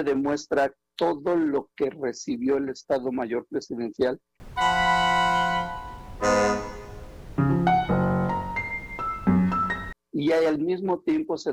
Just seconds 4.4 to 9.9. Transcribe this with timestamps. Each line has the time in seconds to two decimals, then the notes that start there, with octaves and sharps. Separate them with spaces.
4.58 F3 F#5 B5
6.21 G#2 B3
7.38 C#3
7.50 F3
7.67 F#5
7.89 F#1
8.29 A#5
8.56 C7
8.99 E6
9.27 F#2
9.52 E6
9.70 A#6